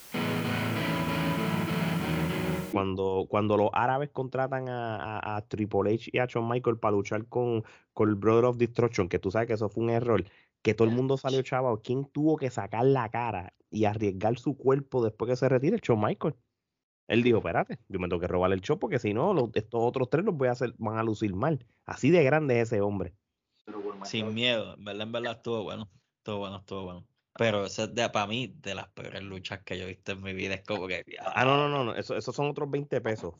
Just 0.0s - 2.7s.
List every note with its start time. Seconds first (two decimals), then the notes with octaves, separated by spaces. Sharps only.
0.14 A2 E3 G#3 B3
0.44 A2 E3 G#3 B3
0.75 E2 D#3 A3 C#4 E4
1.07 E2 D#3 A3 C#4 E4
1.37 F#2 E3 A3 E4
1.68 F#2 E3 A3 E4
2.00 E2 D#3 F#3
2.30 E2 D#3 F#3